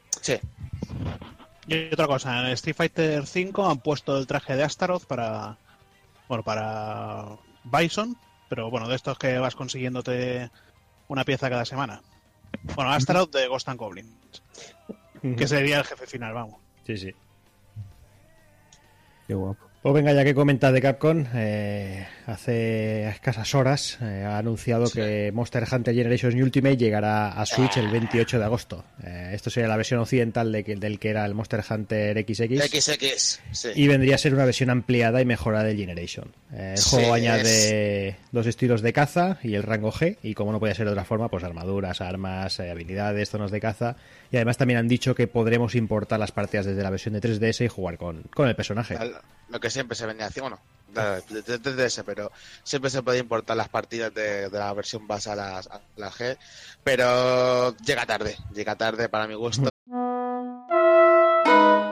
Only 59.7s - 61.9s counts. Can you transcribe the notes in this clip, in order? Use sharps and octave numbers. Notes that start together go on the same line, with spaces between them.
B3
F4 E5
G#3 D#4 B4 D#5